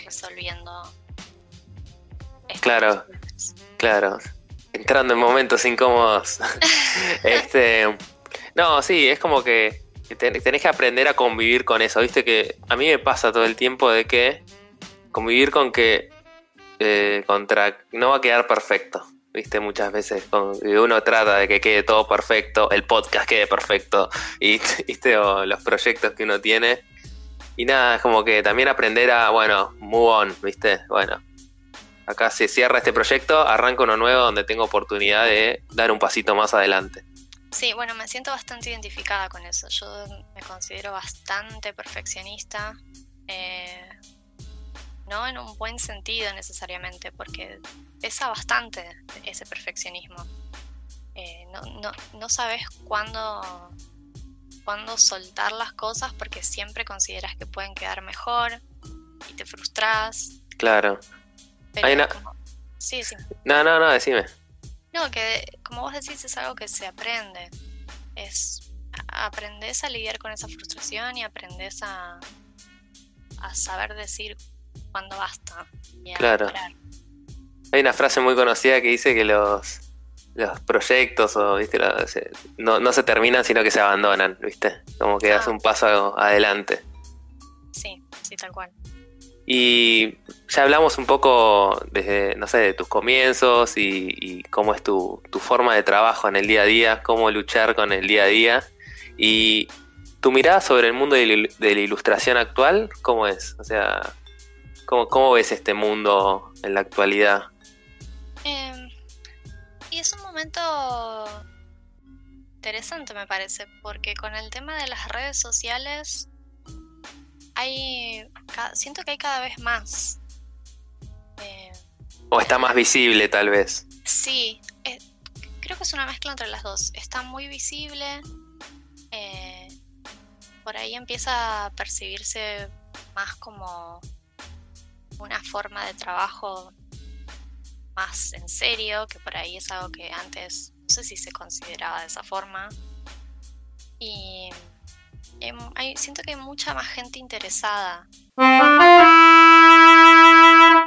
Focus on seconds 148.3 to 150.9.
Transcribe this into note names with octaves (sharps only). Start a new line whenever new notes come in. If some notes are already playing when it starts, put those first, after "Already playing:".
C4
D4
F4
E4
E4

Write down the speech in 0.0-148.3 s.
resolviendo. Claro. claro, entrando en momentos incómodos. este, no, sí, es como que ten- tenés que aprender a convivir con eso. Viste que a mí me pasa todo el tiempo de que convivir con que eh, contra no va a quedar perfecto. Viste, muchas veces uno trata de que quede todo perfecto, el podcast quede perfecto, y viste, o los proyectos que uno tiene. Y nada, es como que también aprender a, bueno, move on, viste, bueno, acá se cierra este proyecto, arranca uno nuevo donde tengo oportunidad de dar un pasito más adelante. Sí, bueno, me siento bastante identificada con eso. Yo me considero bastante perfeccionista. eh, no en un buen sentido necesariamente, porque pesa bastante ese perfeccionismo. Eh, no, no, no sabes cuándo, cuándo soltar las cosas porque siempre consideras que pueden quedar mejor y te frustras. Claro. Pero Hay una- como- Sí, sí. No, no, no, decime. No, que como vos decís es algo que se aprende. Es aprendes a lidiar con esa frustración y aprendes a, a saber decir cuándo basta Claro. parar. Hay una frase muy conocida que dice que los, los proyectos o viste no, no, se terminan sino que se abandonan, ¿viste? Como que das ah. un paso adelante. Sí, sí, tal cual. Y ya hablamos un poco desde, no sé, de tus comienzos y, cómo es tu, tu, forma de trabajo en el día a día, cómo luchar con el día a día. Y tu mirada sobre el mundo de la ilustración actual, ¿cómo es? O sea, ¿cómo, cómo ves este mundo en la actualidad? Em, y es un momento interesante, me parece, porque con el tema de las redes sociales hay siento que hay cada vez más. Eh, o está más visible tal vez. Sí, eh, creo que es una mezcla entre las dos. Está muy visible. Eh, por ahí empieza a percibirse más como una forma de trabajo más en serio, que por ahí es algo que antes no sé si se consideraba de esa forma. Y Em, siento que hay mucha más gente interesada